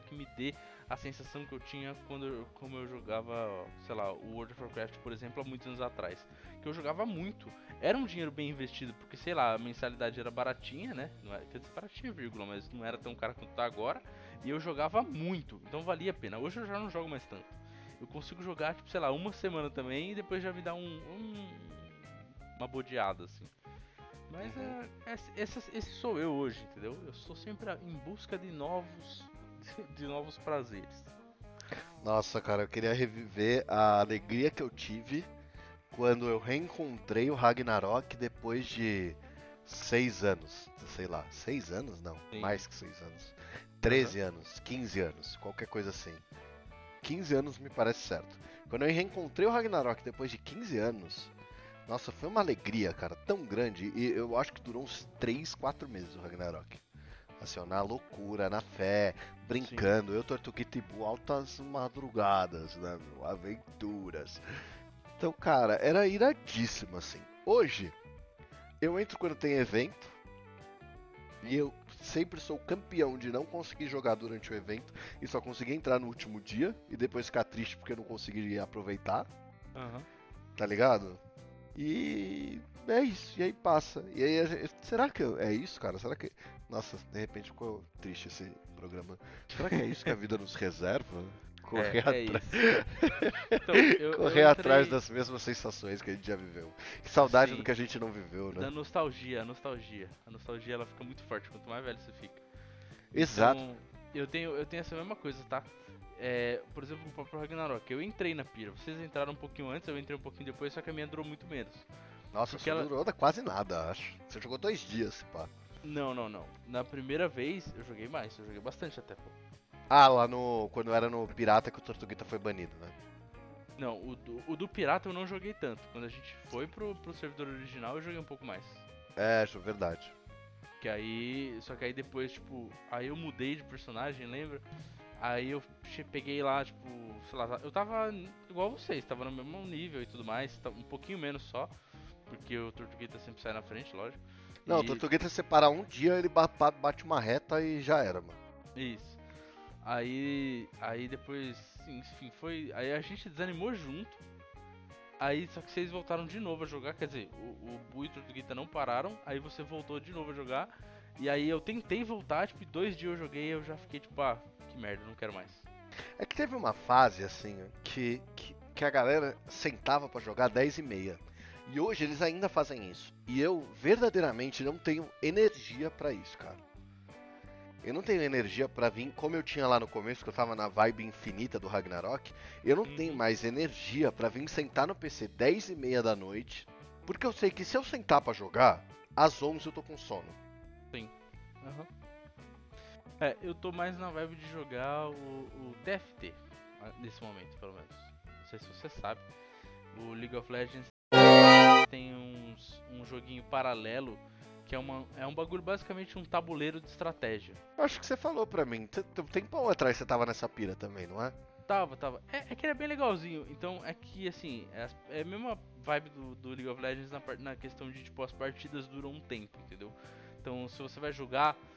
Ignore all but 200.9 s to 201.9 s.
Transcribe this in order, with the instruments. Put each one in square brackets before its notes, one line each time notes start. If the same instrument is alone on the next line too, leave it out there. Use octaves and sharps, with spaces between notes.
[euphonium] C3 [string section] G3 G4 C#5 [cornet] A#4
[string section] G5 B5 D#6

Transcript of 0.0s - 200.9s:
que me dê a sensação que eu tinha quando eu, como eu jogava, sei lá, o World of Warcraft, por exemplo, há muitos anos atrás. Que eu jogava muito. Era um dinheiro bem investido, porque sei lá, a mensalidade era baratinha, né? Não era, quer dizer, baratinha, vírgula, mas não era tão cara quanto tá agora. E eu jogava muito, então valia a pena. Hoje eu já não jogo mais tanto. Eu consigo jogar, tipo, sei lá, uma semana também e depois já me dá um, um uma bodeada, assim. Mas é, é, esse, esse, sou eu hoje, entendeu? Eu sou sempre em busca de novos, de novos prazeres. Nossa, cara, eu queria reviver a alegria que eu tive quando eu reencontrei o Ragnarok depois de seis anos. Sei lá, seis anos? Não, Sim. mais que seis anos. Treze uhum. anos, quinze anos, qualquer coisa assim. 15 anos me parece certo. Quando eu reencontrei o Ragnarok depois de 15 anos, nossa, foi uma alegria, cara, tão grande. E eu acho que durou uns 3, 4 meses o Ragnarok. Assim, ó, na loucura, na fé, brincando. Sim. Eu, e Bu, altas madrugadas, né, meu? Aventuras. Então, cara, era iradíssimo, assim. Hoje, eu entro quando tem evento. E eu sempre sou campeão de não conseguir jogar durante o evento e só conseguir entrar no último dia e depois ficar triste porque eu não conseguiria aproveitar. Uhum. Tá ligado? E é isso, e aí passa. E aí, gente, será que é isso, cara? Será que. Nossa, de repente ficou triste esse programa. Será que é isso que a vida nos reserva? Correr, é, é atrás... então, eu, Correr eu entrei... atrás das mesmas sensações que a gente já viveu. Que saudade Sim. do que a gente não viveu, né? Da nostalgia, a nostalgia. A nostalgia ela fica muito forte quanto mais velho você fica. Exato. Então, eu tenho, eu tenho essa mesma coisa, tá? É, por exemplo, o próprio Ragnarok, eu entrei na pira. Vocês entraram um pouquinho antes, eu entrei um pouquinho depois, só que a minha durou muito menos. Nossa, Porque ela durou quase nada, acho. Você jogou dois dias, pá. Não, não, não. Na primeira vez eu joguei mais, eu joguei bastante até, pô. Ah, lá no. Quando era no Pirata que o Tortuguita foi banido, né? Não, o do, o do Pirata eu não joguei tanto. Quando a gente foi pro, pro servidor original eu joguei um pouco mais. É, acho verdade. Que aí. Só que aí depois, tipo. Aí eu mudei de personagem, lembra? Aí eu peguei lá, tipo, sei lá, eu tava igual vocês, tava no mesmo nível e tudo mais, um pouquinho menos só, porque o Tortuguita sempre sai na frente, lógico. Não, e... o Tortuguita se parar um dia, ele bate uma reta e já era, mano. Isso. Aí, aí depois, enfim, foi, aí a gente desanimou junto. Aí só que vocês voltaram de novo a jogar, quer dizer, o, o Bu e o Tortuguita não pararam, aí você voltou de novo a jogar. E aí eu tentei voltar, tipo, dois dias eu joguei e eu já fiquei tipo, ah, que merda, não quero mais. É que teve uma fase assim que, que, que a galera sentava para jogar 10 e meia. E hoje eles ainda fazem isso. E eu verdadeiramente não tenho energia para isso, cara. Eu não tenho energia para vir, como eu tinha lá no começo, que eu tava na vibe infinita do Ragnarok. Eu não uhum. tenho mais energia para vir sentar no PC 10 e meia da noite Porque eu sei que se eu sentar pra jogar, às 11 eu tô com sono. Aham. É, eu tô mais na vibe de jogar o, o TFT, nesse momento, pelo menos. Não sei se você sabe. O League of Legends